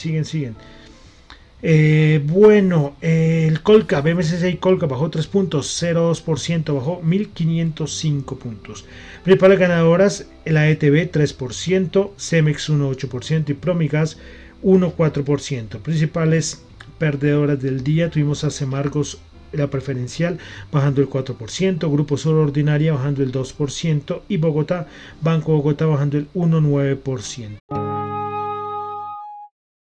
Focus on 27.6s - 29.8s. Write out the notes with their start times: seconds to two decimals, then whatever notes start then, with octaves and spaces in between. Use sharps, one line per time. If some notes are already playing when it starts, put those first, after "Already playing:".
27.71 G#2 D3 G#4 G#5 D#6